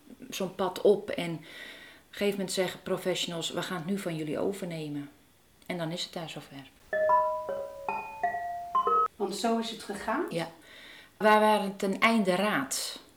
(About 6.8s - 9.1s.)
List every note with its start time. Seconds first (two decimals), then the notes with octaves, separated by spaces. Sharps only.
6.93 D#5
7.09 B5
7.49 C#5
7.89 A5
8.23 F5
8.75 C6
8.87 A#4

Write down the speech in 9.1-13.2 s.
Want zo is het gegaan? Ja. Waar waren ten einde raad?